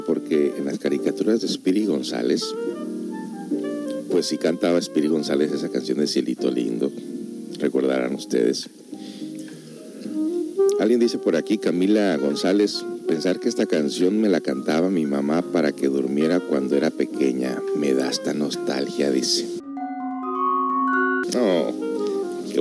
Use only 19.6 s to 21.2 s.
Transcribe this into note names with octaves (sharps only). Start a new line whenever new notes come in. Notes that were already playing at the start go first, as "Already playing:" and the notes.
Already playing: C#4
C4 F#5
C4 C6
C6
F#4 D#6
C#6
C4 C6
C4 C#6
F#6
F#4 F6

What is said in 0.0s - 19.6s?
porque en las caricaturas de Spiri González, pues sí cantaba Spiri González esa canción de Cielito Lindo, recordarán ustedes. Alguien dice por aquí, Camila González, pensar que esta canción me la cantaba mi mamá para que durmiera cuando era pequeña, me da esta nostalgia, dice.